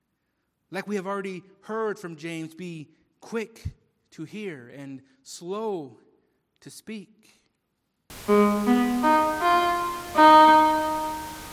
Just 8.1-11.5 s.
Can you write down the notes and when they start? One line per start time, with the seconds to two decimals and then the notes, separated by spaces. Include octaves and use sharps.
8.28 G#3
8.67 B3
9.03 D#4
9.42 F4
10.17 D#4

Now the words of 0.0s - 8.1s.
Like we have already heard from James, be quick to hear and slow to speak.